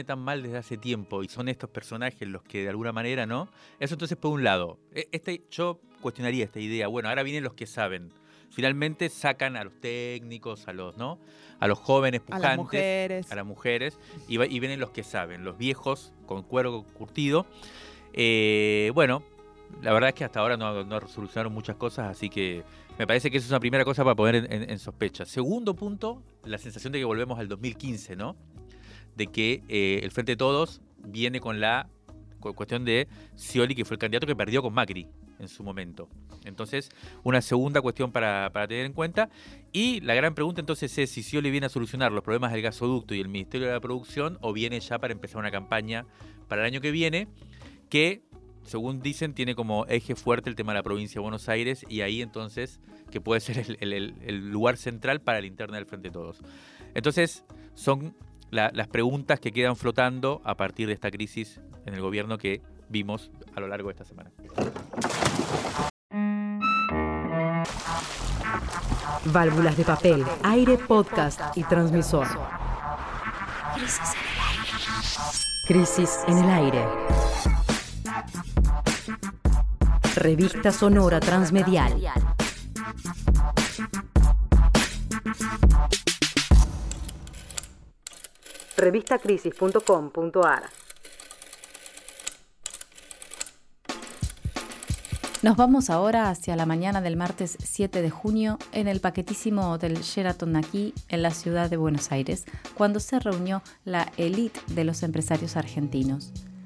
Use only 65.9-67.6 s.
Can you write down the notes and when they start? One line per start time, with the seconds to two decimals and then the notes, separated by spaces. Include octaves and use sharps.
66.12 G#3
66.61 E6
66.94 D#2
67.29 E3